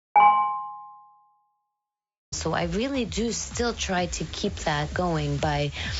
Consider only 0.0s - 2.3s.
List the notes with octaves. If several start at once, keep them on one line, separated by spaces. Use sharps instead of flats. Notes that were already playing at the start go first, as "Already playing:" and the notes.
G#5 C6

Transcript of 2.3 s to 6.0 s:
So I really do still try to keep that going by